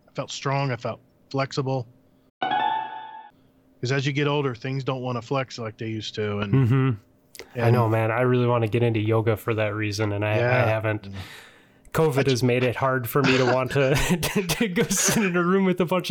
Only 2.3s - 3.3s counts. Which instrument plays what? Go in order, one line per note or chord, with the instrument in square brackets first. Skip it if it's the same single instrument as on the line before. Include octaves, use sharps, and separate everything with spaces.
[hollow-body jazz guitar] F#5
G#5
A5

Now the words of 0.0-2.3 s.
I felt strong. I felt flexible.